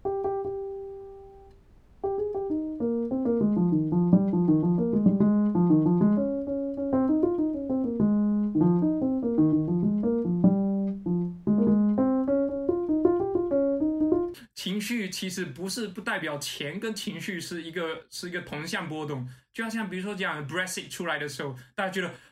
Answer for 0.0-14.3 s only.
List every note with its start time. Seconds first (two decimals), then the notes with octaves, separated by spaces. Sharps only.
0.05 G4
0.24 G4
0.45 G4
2.04 G4
2.18 G#4
2.34 G4
2.50 D#4
2.80 A#3
3.11 C4
3.25 A#3
3.41 G#3
3.56 F3
3.72 D#3
3.92 F3
4.13 G3
4.33 F3
4.48 D#3
4.63 F3
4.78 A#3
4.93 G#3
5.06 G3
5.20 G#3
5.55 F3
5.70 D#3
5.86 F3
6.01 G#3
6.17 C#4
6.47 C#4
6.77 C#4
6.93 C4
7.08 D#4
7.23 F4
7.38 D#4
7.54 C#4
7.69 C4
7.84 A#3
8.00 G#3
8.55 D#3
8.61 F3
8.82 D#4
9.02 C4
9.23 A#3
9.38 D#3
9.52 D#3
9.68 F3
9.83 G#3
10.03 A#3
10.25 F3
10.44 G3
11.06 F3
11.47 G#3
11.58 A#3
11.67 G#3
11.98 C4
12.28 C#4
12.49 C#4
12.69 F4
12.89 D#4
13.05 F4
13.20 G4
13.35 F4
13.51 C#4
13.80 D#4
14.00 D#4
14.12 F4